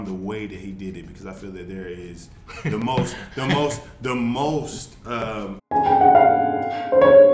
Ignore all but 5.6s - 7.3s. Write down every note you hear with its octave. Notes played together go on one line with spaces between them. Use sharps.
G#5
G5
F#5
F5
C5
C#5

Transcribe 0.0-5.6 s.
the way that he did it because I feel that there is the most, the most, the most. Um,